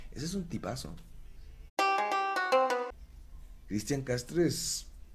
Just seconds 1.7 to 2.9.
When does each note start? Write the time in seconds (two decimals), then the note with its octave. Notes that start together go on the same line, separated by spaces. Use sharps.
1.79 G4
1.98 G#3
2.12 G4
2.36 F#4
2.52 C4
2.70 B3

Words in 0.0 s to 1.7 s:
Ese es un tipazo.